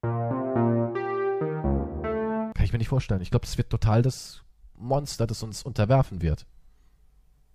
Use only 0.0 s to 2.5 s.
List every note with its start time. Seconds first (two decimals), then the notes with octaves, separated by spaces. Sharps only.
0.03 A#2
0.31 C3
0.55 A#2
0.95 G4
1.41 D#3
1.64 C#2
1.79 D#2
2.04 A3